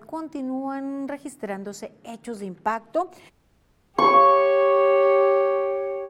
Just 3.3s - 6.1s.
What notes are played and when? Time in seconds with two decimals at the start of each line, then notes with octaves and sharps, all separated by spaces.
3.98 G4 C#5 C#6